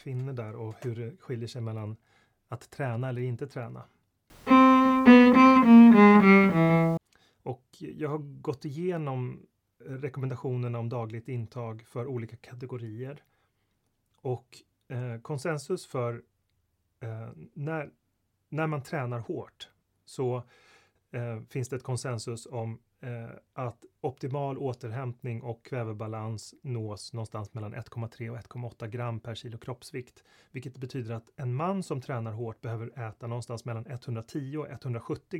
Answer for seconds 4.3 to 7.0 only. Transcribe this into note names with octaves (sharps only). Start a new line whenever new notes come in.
C4
B3
C4
A#3
G#3
G3
E3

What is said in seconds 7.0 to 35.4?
Och jag har gått igenom rekommendationerna om dagligt intag för olika kategorier. Och eh, konsensus för eh, när, när man tränar hårt så eh, finns det ett konsensus om eh, att optimal återhämtning och kvävebalans nås någonstans mellan 1,3 och 1,8 gram per kilo kroppsvikt. Vilket betyder att en man som tränar hårt behöver äta någonstans mellan 110 och 170